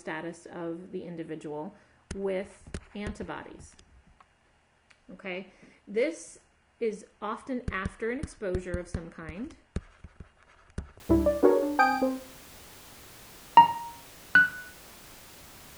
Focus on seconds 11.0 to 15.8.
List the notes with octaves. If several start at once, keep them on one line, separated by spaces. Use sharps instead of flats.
C#2 A2 G3 D4 E4
D5
B3 D4 F#4 G#4 A#4 C#5
D4
C4 G5 G#5 D#6 G6 D7
C4 C5
A#5
F#6